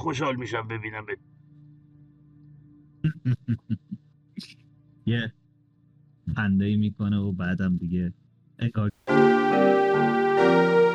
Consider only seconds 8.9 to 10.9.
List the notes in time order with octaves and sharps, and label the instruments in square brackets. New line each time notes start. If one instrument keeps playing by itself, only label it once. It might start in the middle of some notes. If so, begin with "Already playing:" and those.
[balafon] D3 A#3 D4 F4 C5 [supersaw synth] G4
[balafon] G3 C4 A#4 D5
D3 A#3 F4
[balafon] F3 C4 F4 D5 [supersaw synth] A#4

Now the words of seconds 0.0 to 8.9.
خوشحال میشم ببینمت. یه خنده ای می‌کنه و بعدم دیگه انگار